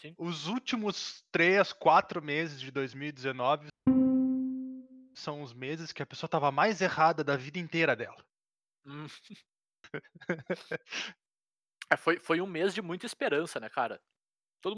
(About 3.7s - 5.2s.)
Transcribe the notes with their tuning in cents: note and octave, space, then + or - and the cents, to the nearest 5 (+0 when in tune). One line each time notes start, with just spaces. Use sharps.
C4 -10